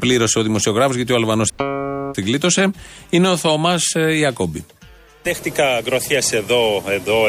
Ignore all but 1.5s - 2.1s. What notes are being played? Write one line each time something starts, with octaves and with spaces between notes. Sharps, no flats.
C#3